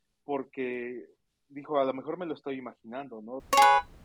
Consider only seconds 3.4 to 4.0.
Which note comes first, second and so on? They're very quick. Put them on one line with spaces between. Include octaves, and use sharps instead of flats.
C#5 G#4 B4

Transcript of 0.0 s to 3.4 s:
porque dijo, a lo mejor me lo estoy imaginando, ¿no?